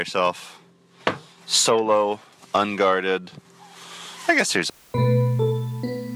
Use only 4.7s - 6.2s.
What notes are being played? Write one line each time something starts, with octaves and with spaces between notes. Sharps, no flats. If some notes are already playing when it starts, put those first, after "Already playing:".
B2 A3 B4
A4
B3